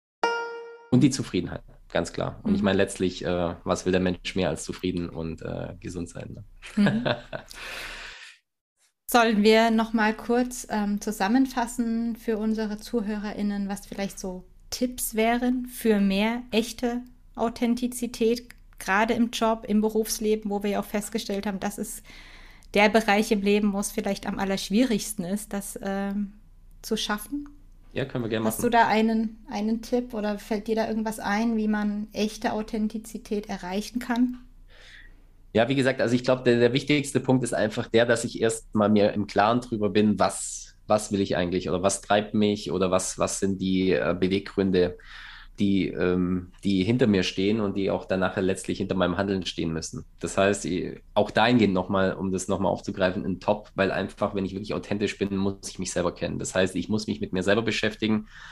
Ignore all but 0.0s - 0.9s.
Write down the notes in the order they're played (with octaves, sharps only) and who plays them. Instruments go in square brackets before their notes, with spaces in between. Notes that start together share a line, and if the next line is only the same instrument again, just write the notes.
[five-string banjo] A#4